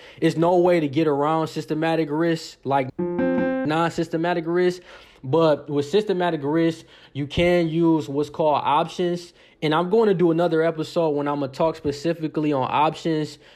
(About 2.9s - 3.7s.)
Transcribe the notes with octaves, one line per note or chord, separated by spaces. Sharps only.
F3
C4
C4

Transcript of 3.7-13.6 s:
non systematic risk. But with systematic risk, you can use what's called options. And I'm going to do another episode when I'm going to talk specifically on options.